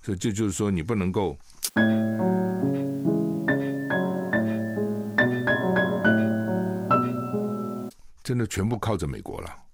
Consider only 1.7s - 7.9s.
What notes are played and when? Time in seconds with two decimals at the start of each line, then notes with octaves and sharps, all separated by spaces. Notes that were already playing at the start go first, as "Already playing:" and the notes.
1.76 A2 G#6
2.19 F#3
2.61 C#3
3.05 E3 G#3
3.47 C#3 A6
3.90 F#3 G#6
4.33 A2 A6
4.76 G#3
5.18 B2 A6
5.47 G#6
5.61 F#3
5.76 G#6
6.05 A2 F#6
6.47 F#3
6.90 B2 E6
7.33 G#3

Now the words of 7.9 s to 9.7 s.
真的全部靠着美国了